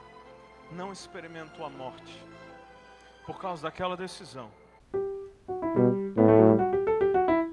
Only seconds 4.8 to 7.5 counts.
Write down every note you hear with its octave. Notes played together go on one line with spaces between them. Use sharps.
G4
F#4
E4
B2 G3
A2 B3
A3
F#3
G3
F#4
G4
A4
G4
F#4
E4